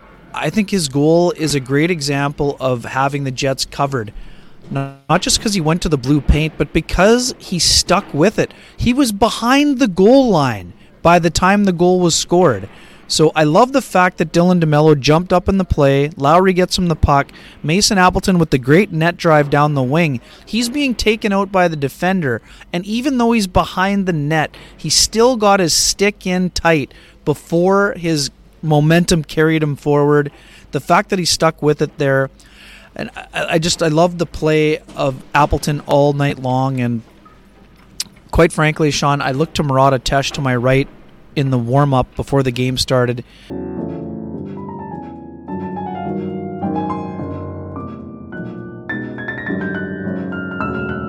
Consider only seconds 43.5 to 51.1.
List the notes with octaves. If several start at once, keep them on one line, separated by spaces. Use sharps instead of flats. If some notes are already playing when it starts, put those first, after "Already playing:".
Already playing: E2 C#3 F#3 A5
F1 F2 C#3 E3 A3
G1 F2 D3 G3 C4
B5
A#5
A5
E2 C#3 F3 G#5
G1 F#2 D3 F#3 A5
A5
G#5
F#5
F5
G1 G2 D#3 F#3
G#1 F#2 D#3 G5
G#5
C6
F#1 F#2 D3
F1 E2 C3 D6
B1 A#2 F3 F#6
C#2 B2 G#3 B3 D#4 A6
G#6
A6
A#6
G#1 F#2 D3 G3 A6
G6
F#6
G#1 F#2 C#3
F6
F6
E1 D2 C#3 F#3 E6
F6
F#6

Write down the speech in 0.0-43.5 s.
I think his goal is a great example of having the Jets covered. Not just because he went to the blue paint, but because he stuck with it. He was behind the goal line by the time the goal was scored. So I love the fact that Dylan DeMelo jumped up in the play. Lowry gets him the puck. Mason Appleton with the great net drive down the wing. He's being taken out by the defender. And even though he's behind the net, he still got his stick in tight before his momentum carried him forward. The fact that he stuck with it there. And I, just I love the play of Appleton all night long. And quite frankly, Sean, I looked to Murat Ates to my right in the warm up before the game started,